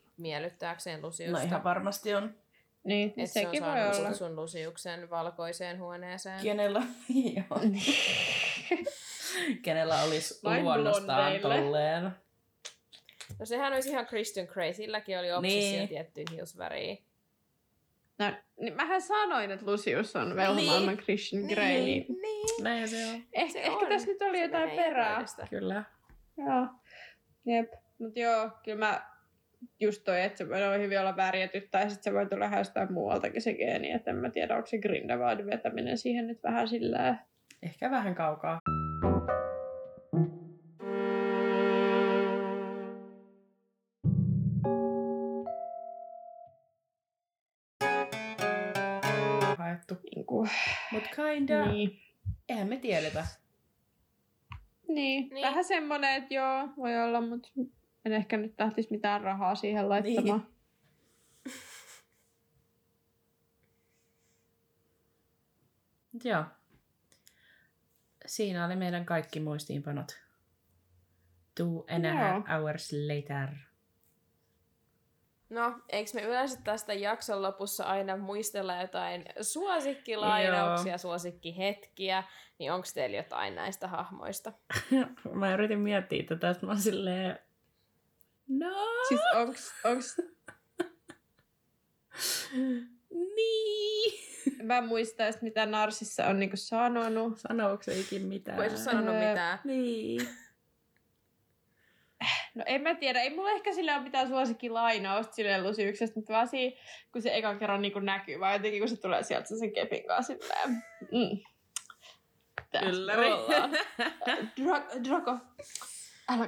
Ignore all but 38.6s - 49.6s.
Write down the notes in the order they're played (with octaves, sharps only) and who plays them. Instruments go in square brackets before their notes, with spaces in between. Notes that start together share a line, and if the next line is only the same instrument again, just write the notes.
[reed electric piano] D#2 E6
[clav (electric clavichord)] F2 G3 B3
[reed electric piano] C5 [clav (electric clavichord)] D5 D#5 F#5
[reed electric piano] D#3 E3 F4
[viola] G3 A#3
[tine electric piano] F2 A#2 D3 E3 F#3 G3
A#3 G4 C#5 G#5
E5 F5
[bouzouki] F#3 B3 C#4 G#4
A3
F#3 G#3
G3
C#3 G#3 A3
C#3 G3 D4 G#4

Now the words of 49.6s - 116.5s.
haettu. niin kuin, Mut kinda. Niin. niin. Eihän me tiedetä. Niin, Niin. niin, vähän semmoinen, että joo, voi olla, mutta en ehkä nyt tahtisi mitään rahaa siihen laittamaan. Niin. Joo. Siinä oli meidän kaikki muistiinpanot. Two and a half hours later. No, eikö me yleensä tästä jakson lopussa aina muistella jotain suosikkilainauksia, Joo. suosikkihetkiä, niin onko teillä jotain näistä hahmoista? Mä yritin miettiä tätä, että mä oon silleen... No, Siis onks, onks, niin. mä en muista edes, mitä Narsissa on niinku sanonut. Sanooko se ikin mitään? Kun ei sanonut Öö, mitään. Niin. No en mä tiedä, ei mulla ehkä sillä ole mitään suosikkilainausta silleen Lusiuksesta, mutta vaan siinä, kun se ekan kerran niinku näkyy, vaan jotenkin kun se tulee sieltä sen kepin kanssa silleen. Mm. Tässä Ylläri. ollaan. Dra- Draco, älä